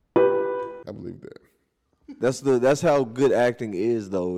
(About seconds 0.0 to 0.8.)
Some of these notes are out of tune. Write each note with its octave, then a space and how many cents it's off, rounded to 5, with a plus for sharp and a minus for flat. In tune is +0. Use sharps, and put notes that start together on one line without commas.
G4 +0 B4 +0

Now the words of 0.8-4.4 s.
I believe that. That's the that's how good acting is though.